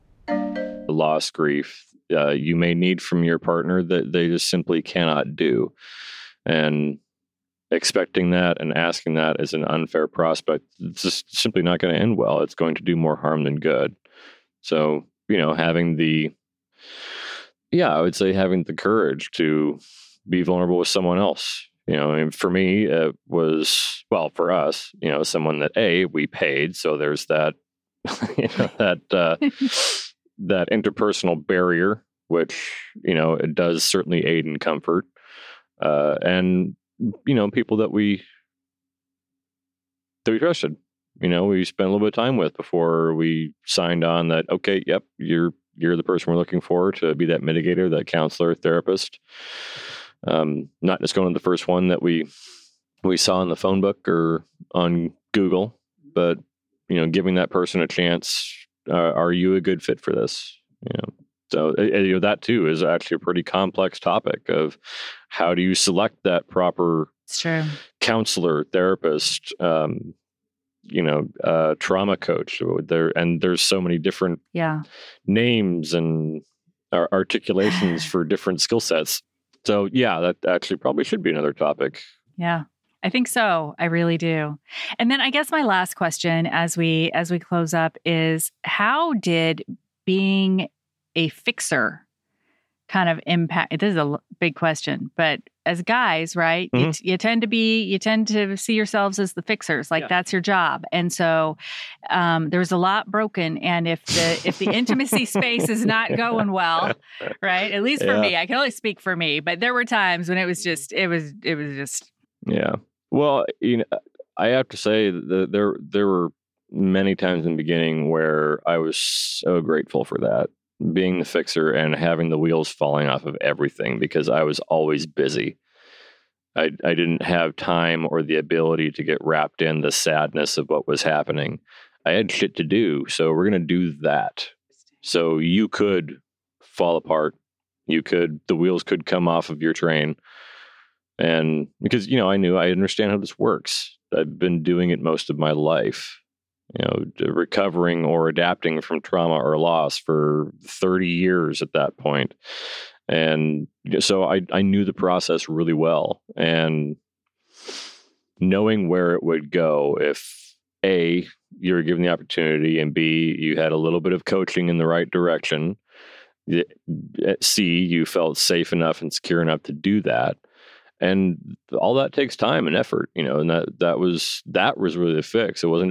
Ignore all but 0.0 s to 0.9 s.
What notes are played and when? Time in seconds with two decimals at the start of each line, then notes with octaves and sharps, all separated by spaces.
0.28 G3 A#3 D4 D5 F5
0.56 C5 D#5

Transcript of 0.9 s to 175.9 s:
loss grief uh, you may need from your partner that they just simply cannot do. And expecting that and asking that is an unfair prospect. It's just simply not going to end well. It's going to do more harm than good. So you know having the yeah i would say having the courage to be vulnerable with someone else. You know and for me it was well for us you know someone that a we paid so there's that you know that uh that interpersonal barrier which you know it does certainly aid in comfort uh and you know people that we that we trusted. You know we spent a little bit of time with before we signed on that okay yep you're you're the person we're looking for to be that mitigator that counselor therapist. Um, not just going to the first one that we we saw in the phone book or on google but you know giving that person a chance uh, are you a good fit for this? You know so uh, you know that too is actually a pretty complex topic of how do you select that proper counselor, therapist, um, you know, uh, trauma coach. There and there's so many different yeah names and articulations for different skill sets. So yeah, that actually probably should be another topic. Yeah. I think so. I really do. And then I guess my last question as we as we close up is how did being a fixer kind of impact? This is a big question, but as guys, right? Mm-hmm. You, you, tend to be, you tend to see yourselves as the fixers, like yeah. that's your job. And so um, there's a lot broken. And if the if the intimacy space is not going well, right? At least for yeah. me, I can only speak for me. But there were times when it was just, it was, it was just. Yeah. Well, you know, I have to say that there there were many times in the beginning where I was so grateful for that being the fixer and having the wheels falling off of everything because I was always busy. I, I didn't have time or the ability to get wrapped in the sadness of what was happening. I had shit to do, so we're going to do that. So you could fall apart. You could, the wheels could come off of your train. And because, you know, I knew I understand how this works. I've been doing it most of my life you know, recovering or adapting from trauma or loss for 30 years at that point. And so I, I knew the process really well. And knowing where it would go if A, you were given the opportunity, and B, you had a little bit of coaching in the right direction. Eh, C, you felt safe enough and secure enough to do that and all that takes time and effort you know and that that was that was really the fix. It wasn't